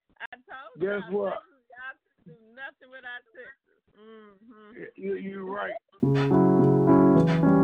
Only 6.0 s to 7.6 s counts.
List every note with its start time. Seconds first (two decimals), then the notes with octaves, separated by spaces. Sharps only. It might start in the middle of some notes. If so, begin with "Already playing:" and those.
6.03 C#3
6.31 F#3 C#4 E4
6.59 C#3
6.87 F#3 C#4 E4
7.15 E3
7.43 G3 C#4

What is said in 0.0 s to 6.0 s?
I told guess you. what? Y'all can do nothing without Texas. Mm-hmm. You, you're right.